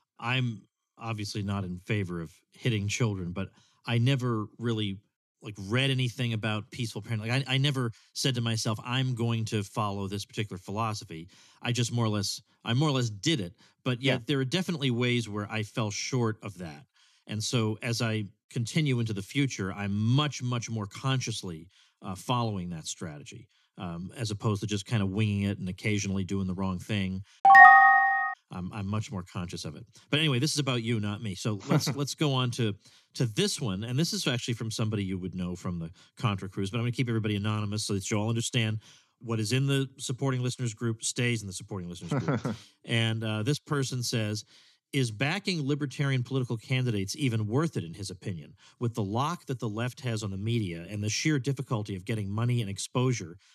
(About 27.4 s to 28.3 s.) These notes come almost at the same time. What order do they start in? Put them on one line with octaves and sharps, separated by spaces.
G5 C#6 A#6 F#5 D#6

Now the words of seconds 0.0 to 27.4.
i'm obviously not in favor of hitting children but i never really like read anything about peaceful parenting. Like I, I never said to myself, I'm going to follow this particular philosophy. I just more or less, I more or less did it. But yet yeah. there are definitely ways where I fell short of that. And so as I continue into the future, I'm much, much more consciously uh, following that strategy, um, as opposed to just kind of winging it and occasionally doing the wrong thing.